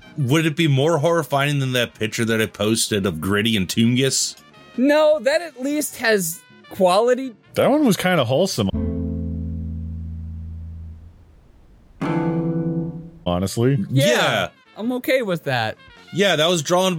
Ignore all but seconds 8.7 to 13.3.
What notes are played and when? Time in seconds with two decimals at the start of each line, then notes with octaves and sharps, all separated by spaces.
8.73 E2 A3 A#3 C4
12.01 F2 D3 E3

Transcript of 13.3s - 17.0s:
honestly. Yeah. Yeah. I'm okay with that. Yeah, that was drawn